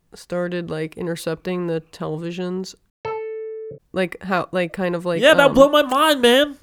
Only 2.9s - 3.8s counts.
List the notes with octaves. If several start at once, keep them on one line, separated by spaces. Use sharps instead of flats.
A4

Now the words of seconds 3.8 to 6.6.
Like how like kind of like yeah, that um, blew my mind, man.